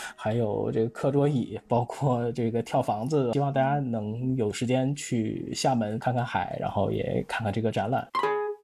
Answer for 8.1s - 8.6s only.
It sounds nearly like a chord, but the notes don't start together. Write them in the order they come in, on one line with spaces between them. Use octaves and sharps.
C6 B5 G#4